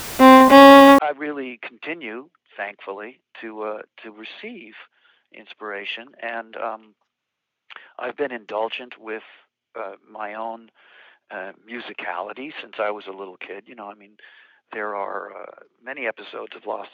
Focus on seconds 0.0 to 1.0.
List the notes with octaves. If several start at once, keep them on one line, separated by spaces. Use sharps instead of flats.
C4
C#4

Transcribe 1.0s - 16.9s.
I really continue, thankfully, to uh, to receive inspiration, and um, I've been indulgent with uh, my own uh, musicality since I was a little kid. You know, I mean, there are uh, many episodes of Lost